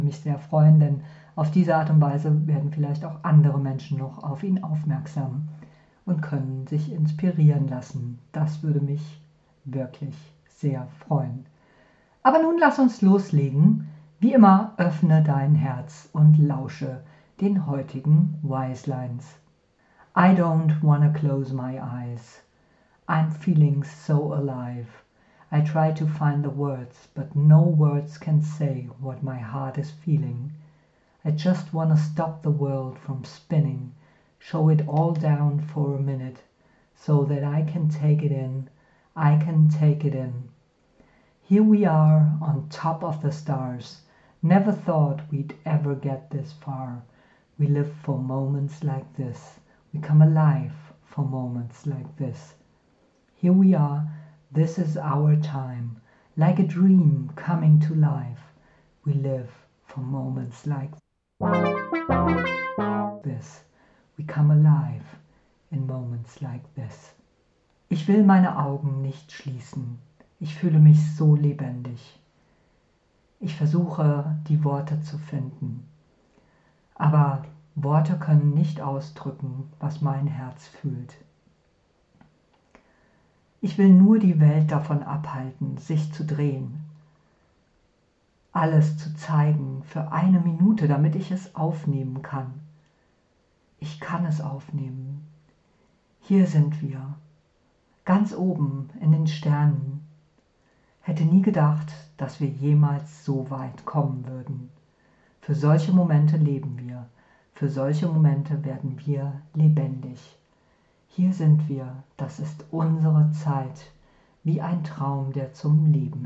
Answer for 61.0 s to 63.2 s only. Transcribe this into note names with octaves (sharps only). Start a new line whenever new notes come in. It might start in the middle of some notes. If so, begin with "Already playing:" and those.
G#2 F3 G#3
C5
D5
C5
E4
E2 C3 F3 C4
E4
B4
C5
A2 G#3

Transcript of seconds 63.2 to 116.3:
this. We come alive in moments like this. Ich will meine Augen nicht schließen. Ich fühle mich so lebendig. Ich versuche, die Worte zu finden. Aber Worte können nicht ausdrücken, was mein Herz fühlt. Ich will nur die Welt davon abhalten, sich zu drehen, alles zu zeigen für eine Minute, damit ich es aufnehmen kann. Ich kann es aufnehmen. Hier sind wir, ganz oben in den Sternen. Hätte nie gedacht, dass wir jemals so weit kommen würden. Für solche Momente leben wir. Für solche Momente werden wir lebendig. Hier sind wir, das ist unsere Zeit, wie ein Traum, der zum Leben